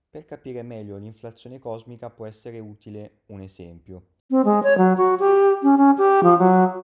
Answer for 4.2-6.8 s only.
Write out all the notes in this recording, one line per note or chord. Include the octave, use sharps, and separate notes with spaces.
C4
G#3
C#5
F#3
F#4
G4
C#4
C#4
G4
F3
F#3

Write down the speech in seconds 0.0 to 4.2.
Per capire meglio l'inflazione cosmica può essere utile un esempio.